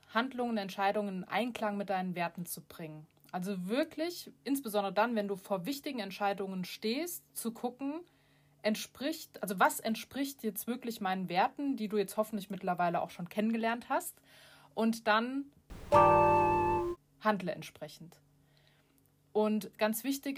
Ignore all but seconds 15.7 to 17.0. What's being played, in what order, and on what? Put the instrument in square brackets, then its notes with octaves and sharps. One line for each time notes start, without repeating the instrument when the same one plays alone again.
[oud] G2 D#3 G4 [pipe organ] F4 [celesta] D5 A#5 D6 [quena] A5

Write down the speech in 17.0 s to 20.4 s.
handle entsprechend. Und ganz wichtig